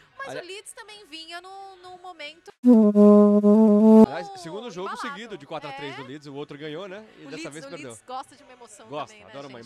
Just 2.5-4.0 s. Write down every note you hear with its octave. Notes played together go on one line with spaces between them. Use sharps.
B3
A3
G#3
G#3
G#3
A3
G#3
A3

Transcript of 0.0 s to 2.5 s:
Mas Ali- o Leeds também vinha no momento.